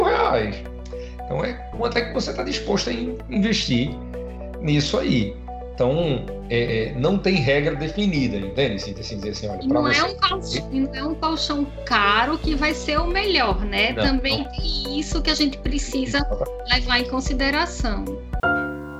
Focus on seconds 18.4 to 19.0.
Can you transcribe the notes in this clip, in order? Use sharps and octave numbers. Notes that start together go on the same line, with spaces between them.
D2 F5 F6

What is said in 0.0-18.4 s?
reais. Então, é quanto é que você está disposto a investir nisso aí. Então, é, é, não tem regra definida, entende? Assim, assim, dizer assim, olha, não, você... é um colchão, não é um colchão caro que vai ser o melhor, né? Não, Também não. tem isso que a gente precisa levar em consideração.